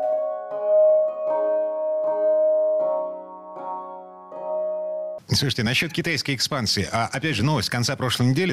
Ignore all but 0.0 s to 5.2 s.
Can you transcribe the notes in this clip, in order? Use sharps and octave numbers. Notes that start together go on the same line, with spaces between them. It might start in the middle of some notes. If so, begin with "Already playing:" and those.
Already playing: G#3 C#4 F#5
C#5
G#3 C#4 D#5
C#5
D#5
G#3 D#4 C#5
G#3 D#4
F#3 C#4
F#3 C#4
F#3 C#4 D#5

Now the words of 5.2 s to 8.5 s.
Слушайте, насчет китайской экспансии. А, опять же, новость конца прошлой недели.